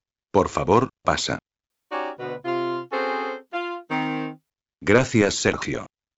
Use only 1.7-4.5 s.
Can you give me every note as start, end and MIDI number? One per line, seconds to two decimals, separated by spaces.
1.92 2.11 61
1.92 2.11 63
1.92 2.11 66
1.92 2.11 67
1.92 2.11 73
1.92 2.11 74
2.19 2.35 38
2.19 2.35 47
2.19 2.35 71
2.45 2.80 48
2.45 2.80 65
2.92 3.36 60
2.92 3.36 61
2.92 3.36 66
2.92 3.36 68
2.92 3.36 69
2.92 3.36 72
3.53 3.77 65
3.91 4.29 51
3.91 4.29 60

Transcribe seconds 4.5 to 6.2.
Gracias, Sergio.